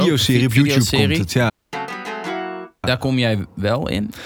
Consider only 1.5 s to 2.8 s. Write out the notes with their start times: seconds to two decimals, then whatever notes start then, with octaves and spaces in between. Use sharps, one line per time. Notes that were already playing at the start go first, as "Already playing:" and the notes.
1.73 C#3 F#3 A3 C4 A4
1.88 F#3 G3 B3
2.05 F#3 G#3 A3 C4
2.24 F#3 A#3 E4 F#4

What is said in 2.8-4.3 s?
Daar kom jij wel in.